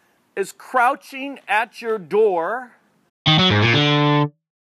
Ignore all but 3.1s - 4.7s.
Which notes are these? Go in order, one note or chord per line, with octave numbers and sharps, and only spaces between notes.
D#3
F#3
G#2
A#2
D3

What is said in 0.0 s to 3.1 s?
is crouching at your door,